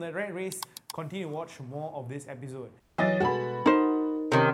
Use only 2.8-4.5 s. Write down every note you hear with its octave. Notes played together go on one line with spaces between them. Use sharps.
E3 F#3 D#5 F5 A6
B2 G#3 F#4 A4 B5
D#4 A#4 C5
C3 D#3 C#4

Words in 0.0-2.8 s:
the rat race, continue to watch more of this episode.